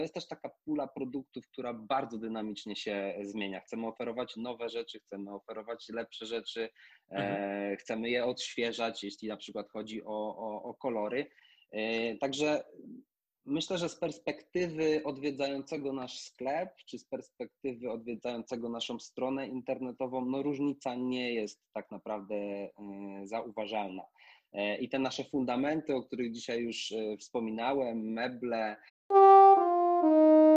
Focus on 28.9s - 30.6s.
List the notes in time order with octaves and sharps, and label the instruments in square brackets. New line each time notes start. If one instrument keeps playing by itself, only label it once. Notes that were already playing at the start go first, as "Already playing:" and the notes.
[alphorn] G4
F4
D#4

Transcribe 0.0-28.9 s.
jest też taka pula produktów, która bardzo dynamicznie się zmienia. Chcemy oferować nowe rzeczy, chcemy oferować lepsze rzeczy, e, mhm. chcemy je odświeżać, jeśli na przykład chodzi o, o, o kolory. E, także Myślę, że z perspektywy odwiedzającego nasz sklep, czy z perspektywy odwiedzającego naszą stronę internetową, no różnica nie jest tak naprawdę e, zauważalna. E, I te nasze fundamenty, o których dzisiaj już e, wspominałem, meble,